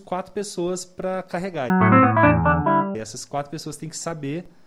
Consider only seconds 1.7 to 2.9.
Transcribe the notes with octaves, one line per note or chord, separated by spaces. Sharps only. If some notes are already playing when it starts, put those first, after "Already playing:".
Already playing: F#3
A2 A3
C4
A2 B3
E4
E2 D4
D3 D4
G3 E4